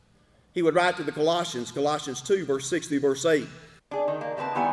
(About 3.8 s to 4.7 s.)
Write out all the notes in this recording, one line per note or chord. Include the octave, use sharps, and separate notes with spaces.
D4 G#4
D#3
A#3
C#3 A3 C4 B4 A5
D#3 G3 B3 E4 F#5 G#5